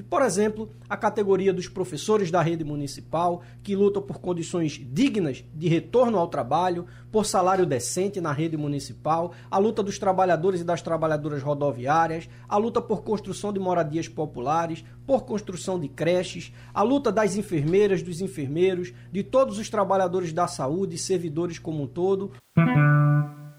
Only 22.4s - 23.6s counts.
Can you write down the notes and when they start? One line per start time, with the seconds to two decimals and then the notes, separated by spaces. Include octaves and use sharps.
22.57 E3
22.66 B3
22.75 D3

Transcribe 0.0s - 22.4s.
Por exemplo, a categoria dos professores da rede municipal, que lutam por condições dignas de retorno ao trabalho, por salário decente na rede municipal, a luta dos trabalhadores e das trabalhadoras rodoviárias, a luta por construção de moradias populares, por construção de creches, a luta das enfermeiras, dos enfermeiros, de todos os trabalhadores da saúde, servidores como um todo.